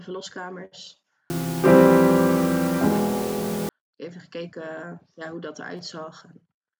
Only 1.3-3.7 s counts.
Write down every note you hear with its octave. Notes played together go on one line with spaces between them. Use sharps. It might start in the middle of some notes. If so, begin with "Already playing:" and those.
Already playing: E2 C3 F3
F2 E3 G3 C4 G4
E1 E2 E3 G#3